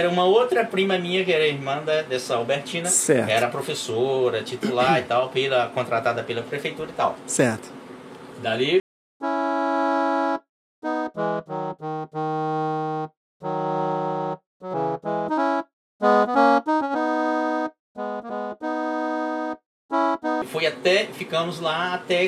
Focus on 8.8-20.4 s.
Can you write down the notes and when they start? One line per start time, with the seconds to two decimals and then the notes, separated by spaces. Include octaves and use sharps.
9.22 C#4 E4
10.84 B3 D#4
11.16 E3 G#3
11.48 D#3 F#3
11.81 D#3
12.14 D#3
13.42 D#3 F#3
14.62 F#3
14.72 C#3 E3
15.04 E3 G#3
15.29 D#4
15.37 C#4 E4
16.02 G#3 B3
16.27 B3
16.35 A#3 C#4
16.67 D#4
16.81 C#4
16.93 B3 D#4
17.97 G#3 B3
18.23 A#3
18.29 G#3 B3
18.62 B3 D#4
19.91 C#4 E4
20.24 B3 D#4